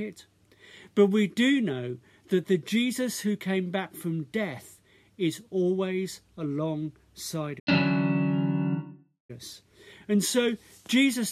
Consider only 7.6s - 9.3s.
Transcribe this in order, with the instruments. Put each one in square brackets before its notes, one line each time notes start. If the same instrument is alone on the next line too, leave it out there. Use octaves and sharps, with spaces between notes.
[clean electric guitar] D3 E3 F#3 C#4 D4